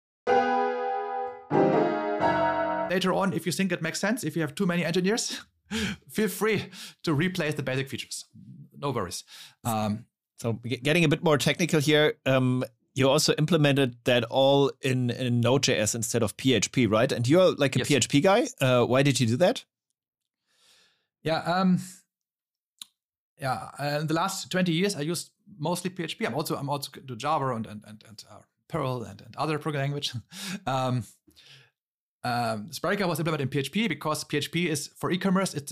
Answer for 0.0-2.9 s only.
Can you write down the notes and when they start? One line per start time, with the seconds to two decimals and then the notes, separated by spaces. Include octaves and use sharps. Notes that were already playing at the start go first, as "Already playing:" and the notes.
0.27 B3 G#4 B4 F5 G5 F7
1.50 A#2 D3 E3 G3 C4 D#4
1.72 A3 D#4 F4 G#4
2.20 F#1 D#4 E5 F#5 A#5 G#6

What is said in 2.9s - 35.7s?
later on if you think it makes sense if you have too many engineers feel free to replace the basic features. No worries. Um, so getting a bit more technical here, um, you also implemented that all in, in Node.js instead of PHP, right? And you're like a yes. PHP guy. Uh, why did you do that? Yeah, um, yeah. Uh, in the last twenty years, I used mostly PHP. I'm also I'm also do Java and and and, and uh, Perl and, and other programming language. um, um, Spryker was implemented in PHP because PHP is for e-commerce. It's